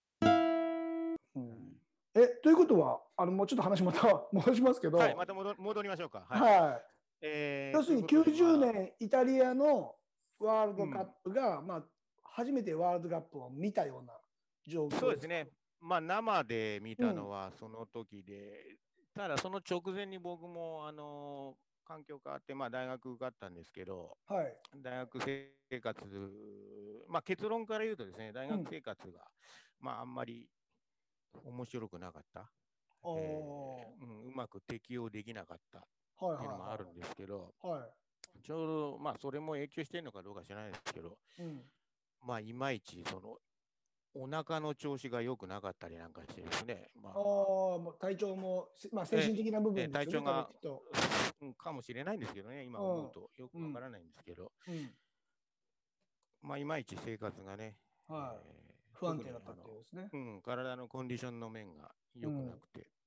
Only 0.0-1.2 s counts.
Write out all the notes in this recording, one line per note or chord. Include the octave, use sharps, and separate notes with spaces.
E4 F5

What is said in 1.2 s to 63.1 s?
うん。えということはあのもうちょっと話また 戻しますけど、はい、また戻戻りましょうか。はい。はい。えー要するにということで90まあ。年イタリアのワールドカップが、まあ、初めてワールドカップを見たような状況そうですね。まあ、生で見たのはその時で、ただその直前に僕も、あの、環境変わって、まあ、大学受かったんですけど、はい。大学生活、まあ、結論から言うとですね、大学生活が、まあ、あんまり面白くなかった、えーうん、うまく適応できなかったはいっていうのもあるんはですけど、いはちょうど、まあ、それも影響してるのかどうか知らないですけど、い。うん。まあ、いまいち、その、お腹の調子が良くなかったりなんかしてですね、まあ体調も、せまあ、精神的な部分ね、え体調がかもしれないんですけどね、今思うとよくわからないんですけど、うん。まあ、いまいち生活がね、はい。えー不安定だったってですね。うん、体のコンディションの面が良くなくて、